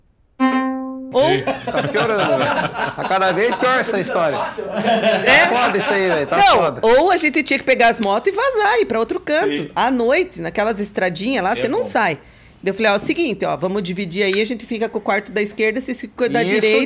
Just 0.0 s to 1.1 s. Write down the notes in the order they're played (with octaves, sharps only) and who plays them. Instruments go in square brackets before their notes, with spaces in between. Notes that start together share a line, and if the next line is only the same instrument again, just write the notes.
[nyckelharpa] C4